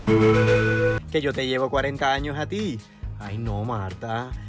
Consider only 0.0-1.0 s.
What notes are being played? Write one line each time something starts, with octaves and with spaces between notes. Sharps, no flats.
A2 A4
A4
B4
B4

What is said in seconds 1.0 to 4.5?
¿Que yo te llevo 40 años a ti? Ay no, Marta.